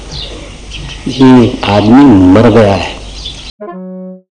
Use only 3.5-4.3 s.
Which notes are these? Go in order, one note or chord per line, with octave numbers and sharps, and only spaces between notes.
G#3
F4
F#3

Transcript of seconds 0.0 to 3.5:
ये आदमी मर गया है।